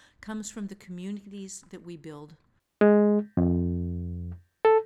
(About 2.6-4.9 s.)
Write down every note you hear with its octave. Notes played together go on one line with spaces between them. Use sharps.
G#3
F2
A4